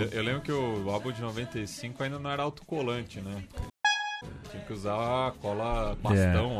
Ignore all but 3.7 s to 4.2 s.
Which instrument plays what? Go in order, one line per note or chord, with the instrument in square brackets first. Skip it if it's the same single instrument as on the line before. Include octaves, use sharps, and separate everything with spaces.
[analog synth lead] G#5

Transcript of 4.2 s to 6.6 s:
Tinha que usar cola bastão é.